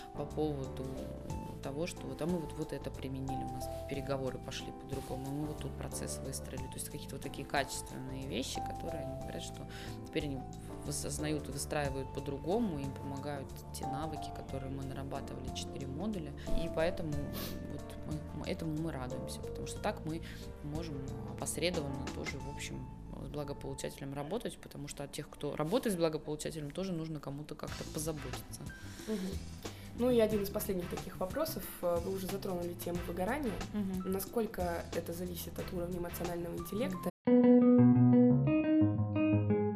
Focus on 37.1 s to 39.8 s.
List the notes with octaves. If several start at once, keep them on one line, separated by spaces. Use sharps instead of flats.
B3
B3
B3
B2
B2
B3
C#2
D#4
D#4
G#2
G#2
D#4
G#2
G#3